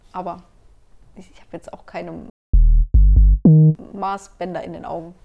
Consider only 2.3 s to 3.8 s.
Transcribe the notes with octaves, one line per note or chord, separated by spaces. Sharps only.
D#1
G1
G1
D#3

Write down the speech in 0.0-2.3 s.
Aber ich, ich habe jetzt auch keine